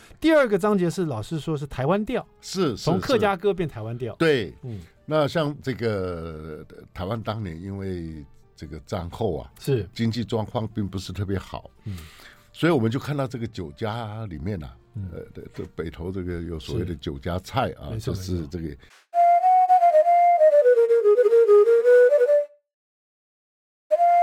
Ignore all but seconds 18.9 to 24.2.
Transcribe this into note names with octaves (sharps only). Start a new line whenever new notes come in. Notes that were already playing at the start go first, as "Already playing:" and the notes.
F5
F#5
F#5
F5
D#5
F5
D#5
D5
B4
A#4
A#4
G#4
B4
G#4
A#4
G#4
A#4
B4
D5
B4
D5
D#5
F5